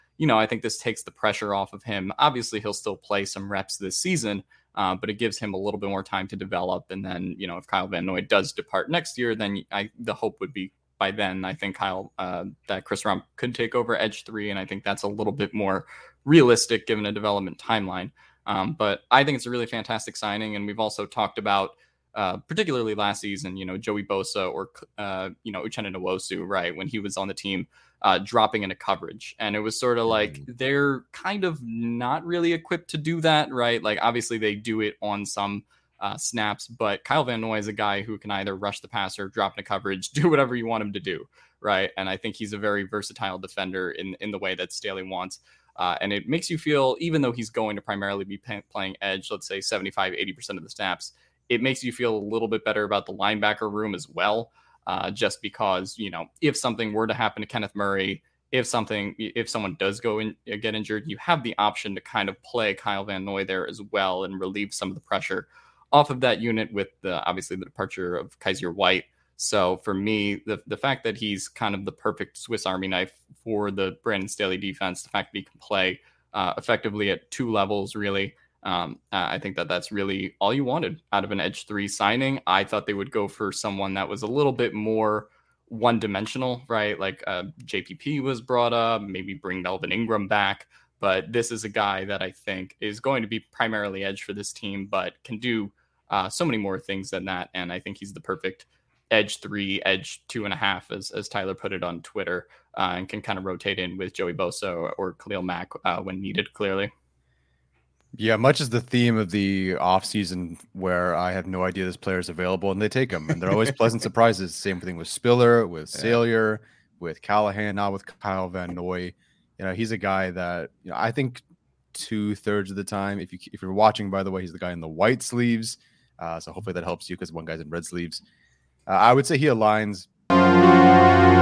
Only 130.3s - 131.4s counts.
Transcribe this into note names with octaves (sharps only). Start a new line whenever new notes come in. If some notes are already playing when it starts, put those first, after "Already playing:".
Already playing: F#2 F3 F4
F#4
F#4